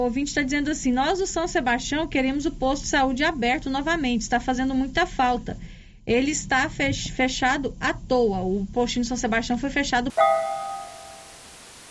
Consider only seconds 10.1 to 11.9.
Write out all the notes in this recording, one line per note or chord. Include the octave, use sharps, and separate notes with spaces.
E5 F5 G5 D#6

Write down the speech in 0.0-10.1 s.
o ouvinte está dizendo assim: nós do São Sebastião queremos o posto de saúde aberto novamente, está fazendo muita falta. Ele está fech- fechado à toa. O postinho de São Sebastião foi fechado